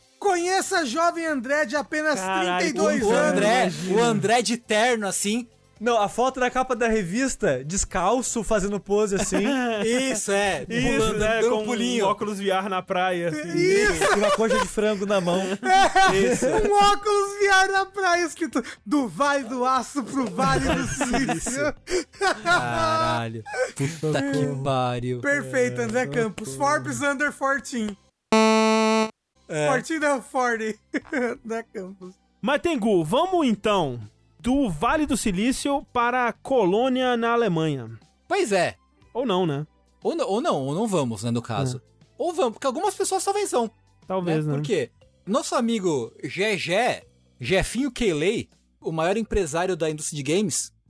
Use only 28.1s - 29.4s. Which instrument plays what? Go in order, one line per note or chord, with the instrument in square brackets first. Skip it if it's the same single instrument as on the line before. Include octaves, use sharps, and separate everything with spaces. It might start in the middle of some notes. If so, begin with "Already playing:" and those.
[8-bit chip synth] A3